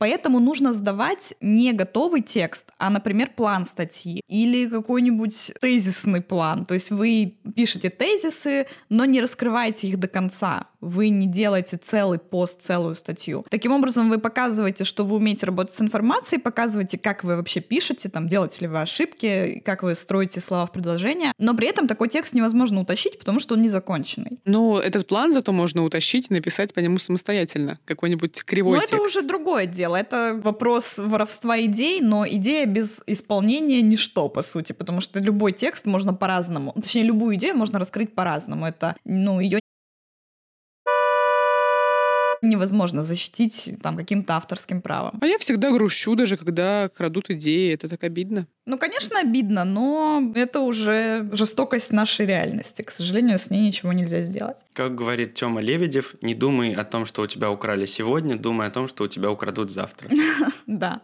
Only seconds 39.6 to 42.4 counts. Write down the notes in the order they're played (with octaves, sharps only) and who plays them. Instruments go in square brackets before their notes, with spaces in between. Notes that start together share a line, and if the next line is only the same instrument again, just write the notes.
[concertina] B4 D5